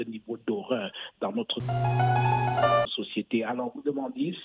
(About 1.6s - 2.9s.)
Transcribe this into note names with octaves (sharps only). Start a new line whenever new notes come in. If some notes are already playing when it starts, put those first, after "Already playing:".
Already playing: B2
F5
G#5
F#5
G#5
A5
G#5
F#5
F5
D5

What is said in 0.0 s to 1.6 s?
niveau d'horreur dans notre